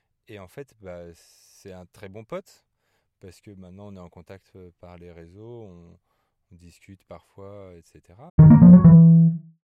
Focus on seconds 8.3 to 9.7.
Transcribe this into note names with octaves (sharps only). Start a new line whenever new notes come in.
D#3
A#3
F3
F#3
E3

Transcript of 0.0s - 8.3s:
Et en fait, bah, c'est un très bon pote, parce que maintenant on est en contact euh, par les réseaux, on, discute parfois, etc.